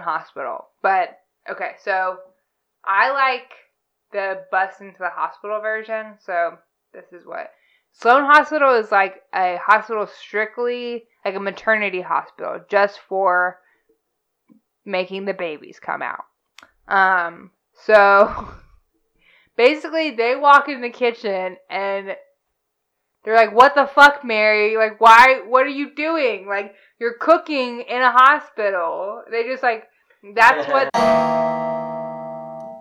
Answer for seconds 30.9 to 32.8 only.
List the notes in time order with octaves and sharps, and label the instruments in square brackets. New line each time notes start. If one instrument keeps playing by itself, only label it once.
[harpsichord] D#3 E3 A#3 [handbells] E5 G5 A#5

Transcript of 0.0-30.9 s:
Hospital. But, okay, so I like the bus into the hospital version. So, this is what. Sloane Hospital is like a hospital strictly, like a maternity hospital, just for making the babies come out. Um, so basically they walk in the kitchen and they're like, "What the fuck, Mary? Like, why? What are you doing? Like, you're cooking in a hospital." They just like, that's what